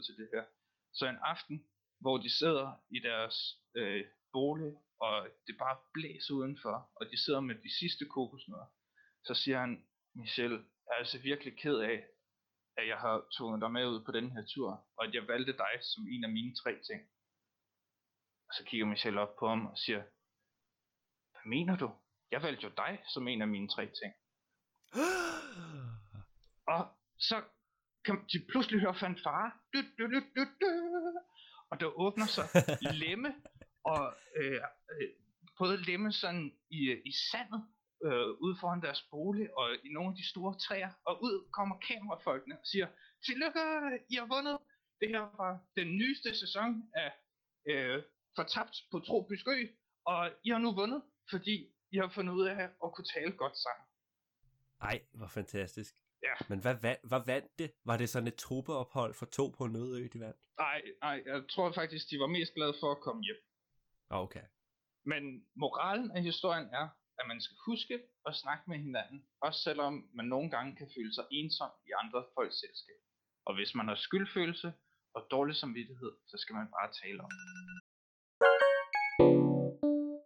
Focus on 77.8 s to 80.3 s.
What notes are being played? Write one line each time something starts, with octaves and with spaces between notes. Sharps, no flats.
A#4 C#5 F#5 G#5 C6 F6
C#5 A#5 G6 C#7
G#5 C#7
C#3 F3 B3 C#4 D4
D4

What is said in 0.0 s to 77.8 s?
til det her. Så en aften, hvor de sidder i deres øh, bolig, og det bare blæser udenfor, og de sidder med de sidste kokosnødder, så siger han, Michelle, jeg er altså virkelig ked af, at jeg har tvunget dig med ud på den her tur, og at jeg valgte dig som en af mine tre ting. Og så kigger Michelle op på ham og siger, hvad mener du? Jeg valgte jo dig som en af mine tre ting. og så kan de pludselig høre fanfare. Du, du, du, du, du. Og der åbner sig lemme, og øh, øh, lemme sådan i, i sandet, øh, ude foran deres bolig og i nogle af de store træer, og ud kommer kamerafolkene og siger, tillykke, I har vundet. Det her var den nyeste sæson af øh, Fortabt på Tropisk Ø, og I har nu vundet, fordi I har fundet ud af at kunne tale godt sammen. Ej, hvor fantastisk. Ja. Men hvad, hvad, hvad vandt det? Var det sådan et truppeophold for to på en øde ø, de vandt? Nej, nej, jeg tror faktisk, de var mest glade for at komme hjem. Okay. Men moralen af historien er, at man skal huske at snakke med hinanden, også selvom man nogle gange kan føle sig ensom i andre folks selskab. Og hvis man har skyldfølelse og dårlig samvittighed, så skal man bare tale om det.